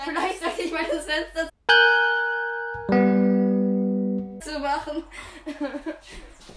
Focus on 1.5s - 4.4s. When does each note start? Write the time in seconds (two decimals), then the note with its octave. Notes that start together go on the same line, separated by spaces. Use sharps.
1.69 A#4 G#5 F#6 G6
2.89 G3 B3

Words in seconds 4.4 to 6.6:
zu machen.